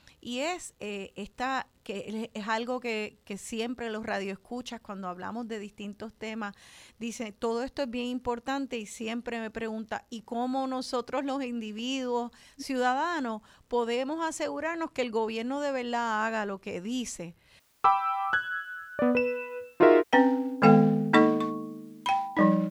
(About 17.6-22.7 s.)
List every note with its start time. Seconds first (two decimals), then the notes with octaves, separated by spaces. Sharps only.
17.84 G5 B5 D6 E6
18.33 F#6 G#6
18.99 B3 D5
19.15 B4 E7
19.80 D#4 F4 F#4 G#4 A#4 E5
20.13 C4 C#4 B4 G5
20.62 D#3 G#3 B3 A4 F5 G5
21.13 A#3 D#4 A4 D#5 C#6
21.40 C#6
22.06 G5 B5
22.37 F3 G3 D#4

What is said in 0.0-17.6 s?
y es eh, esta que es algo que, siempre los radioescuchas cuando hablamos de distintos temas dicen todo esto es bien importante y siempre me pregunta y cómo nosotros los individuos ciudadanos podemos asegurarnos que el gobierno de verdad haga lo que dice